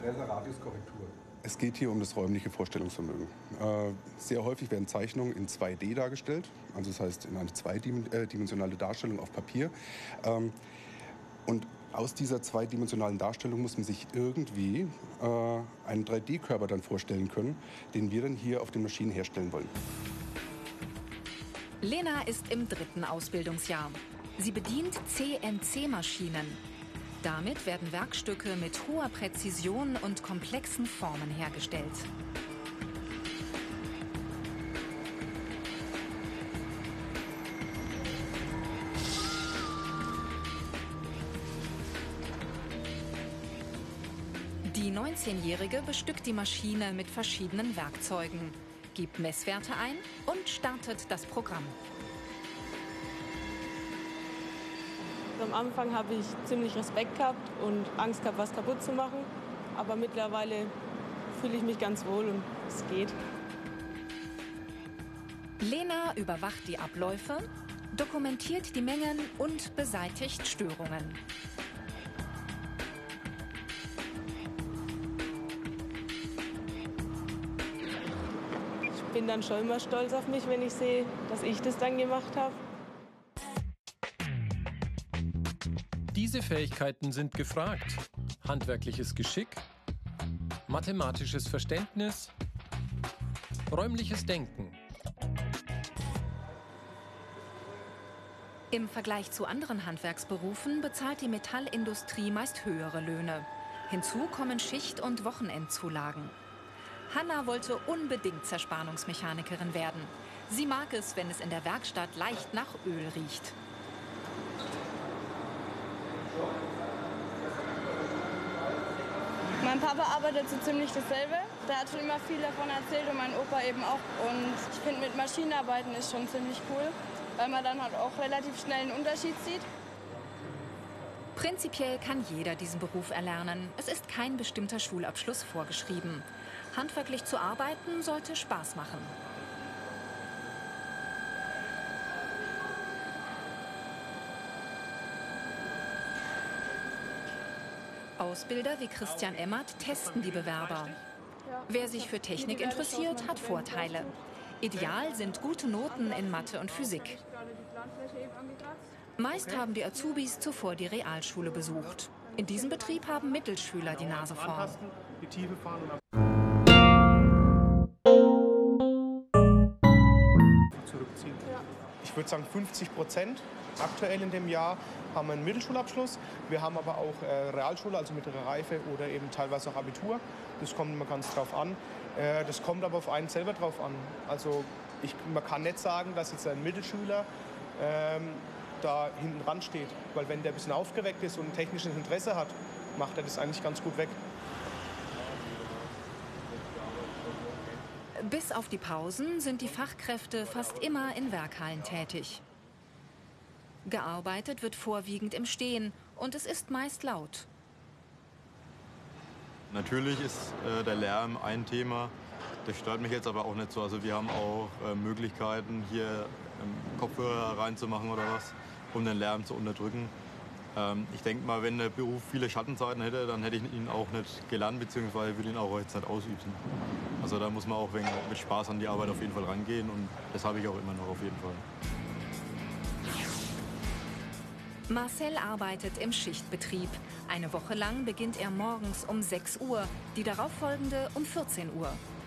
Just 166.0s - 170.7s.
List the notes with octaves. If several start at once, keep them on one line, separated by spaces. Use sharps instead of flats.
G#1 A2
C2 F2 F3 A#3 F5
G#1
A#3 C4 A#4
C4
A#1 G#3 D5
B1 G#2 C#4 B5 B6
E2 A2 A#5